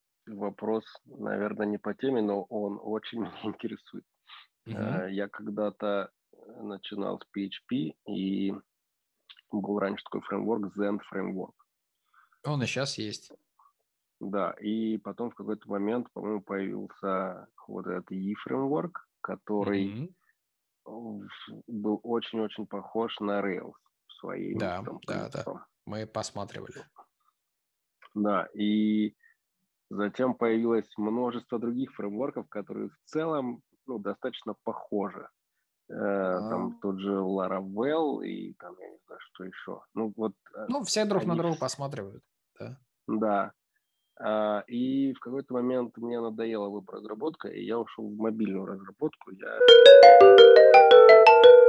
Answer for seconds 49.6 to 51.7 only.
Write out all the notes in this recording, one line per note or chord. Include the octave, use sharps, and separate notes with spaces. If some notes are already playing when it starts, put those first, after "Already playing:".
Already playing: B4
A#4
C#5
F5
G4
A#4
C5 D#5
B4 G5
A#4
A4 B4
E5
A#4 A5
B4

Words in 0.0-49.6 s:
вопрос, наверное, не по теме, но он очень меня интересует. Угу. Я когда-то начинал с PHP, и был раньше такой фреймворк, Zen Framework. Он и сейчас есть. Да, и потом в какой-то момент, по-моему, появился вот этот E-фреймворк, который mm-hmm. был очень-очень похож на Rails своей. Да, там, да, да. Мы посматривали. Да, и затем появилось множество других фреймворков, которые в целом ну, достаточно похожи. Uh-huh. Там тот же Laravel и там, я не знаю, что еще. Ну, вот, э, ну все друг на друга посматривают. Да. Да. А, и в какой-то момент мне надоела веб-разработка, и я ушел в мобильную разработку, я